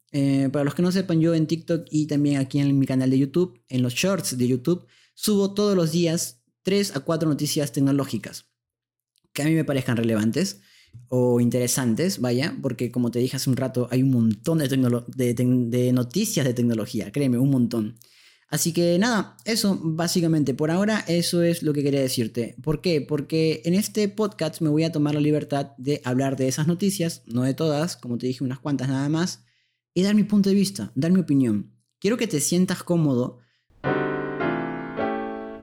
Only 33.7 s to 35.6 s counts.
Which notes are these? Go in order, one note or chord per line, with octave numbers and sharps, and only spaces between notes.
D3 G3 C4 D#4 F#4
C3 E3 A3 D4 F4
A3 C#4 E4 G4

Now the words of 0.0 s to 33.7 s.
Eh, para los que no sepan, yo en TikTok y también aquí en mi canal de YouTube, en los shorts de YouTube, subo todos los días 3 a 4 noticias tecnológicas que a mí me parezcan relevantes o interesantes, vaya, porque como te dije hace un rato, hay un montón de, de, noticias de tecnología, créeme, un montón. Así que nada, eso básicamente por ahora eso es lo que quería decirte. ¿Por qué? Porque en este podcast me voy a tomar la libertad de hablar de esas noticias, no de todas, como te dije unas cuantas nada más, y dar mi punto de vista, dar mi opinión. Quiero que te sientas cómodo,